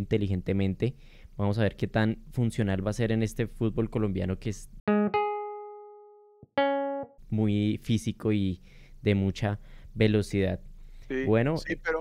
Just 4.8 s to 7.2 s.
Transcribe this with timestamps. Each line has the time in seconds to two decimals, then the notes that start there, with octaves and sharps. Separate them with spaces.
4.88 G#3
5.14 G#4
6.58 C#4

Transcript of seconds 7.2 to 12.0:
muy físico y de mucha velocidad. bueno, sí, pero,